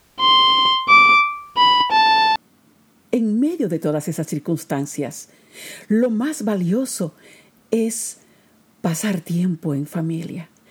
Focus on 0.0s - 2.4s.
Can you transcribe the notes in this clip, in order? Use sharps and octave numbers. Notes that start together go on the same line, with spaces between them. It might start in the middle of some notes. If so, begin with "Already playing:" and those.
C6
D6
B5
A5